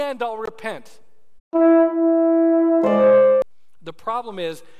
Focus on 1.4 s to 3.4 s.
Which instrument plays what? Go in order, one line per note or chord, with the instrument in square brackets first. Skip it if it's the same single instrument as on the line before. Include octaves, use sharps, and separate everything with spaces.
[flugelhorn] E4
E4
[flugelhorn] G#3 [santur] C5 D5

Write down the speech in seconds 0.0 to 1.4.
end i'll repent.